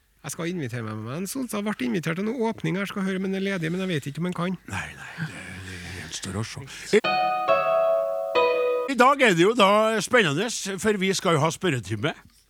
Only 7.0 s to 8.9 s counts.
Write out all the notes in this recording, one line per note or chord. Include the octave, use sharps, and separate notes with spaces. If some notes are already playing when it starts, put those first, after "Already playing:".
D#5 F#5
C#5 E5
B4 D#5